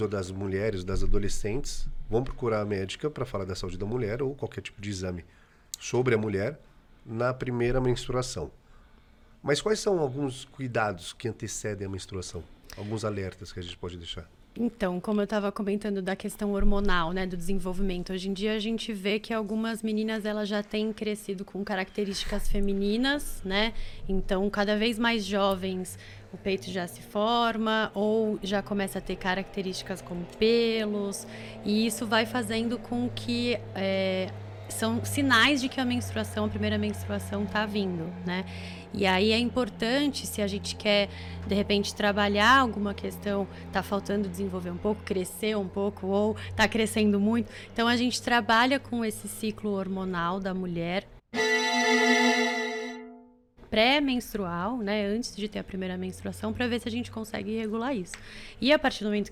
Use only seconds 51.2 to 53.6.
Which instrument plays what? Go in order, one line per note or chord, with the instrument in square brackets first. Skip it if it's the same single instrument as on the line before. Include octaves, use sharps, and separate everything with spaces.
[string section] B3 A4 F5 B6